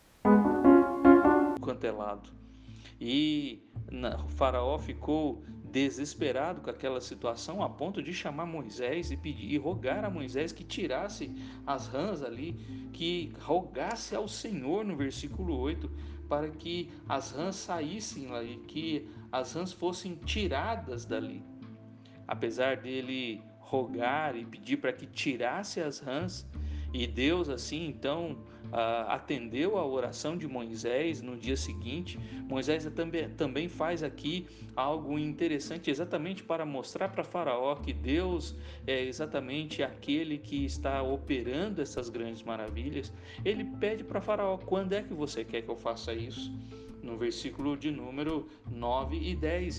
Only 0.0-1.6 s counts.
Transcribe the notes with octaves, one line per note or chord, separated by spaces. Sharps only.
G#3 B3
D4 F#4
C#4 F4
C#4 F4
D4 F#4